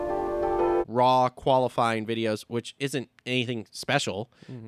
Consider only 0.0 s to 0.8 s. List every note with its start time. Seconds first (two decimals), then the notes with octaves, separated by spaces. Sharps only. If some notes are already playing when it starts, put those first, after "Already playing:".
Already playing: A3 D4 F4
0.09 G4 A4
0.26 D4
0.42 G4 A4
0.59 F4 A4 B4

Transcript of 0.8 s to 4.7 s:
raw qualifying videos, which isn't anything special, Mm-hmm.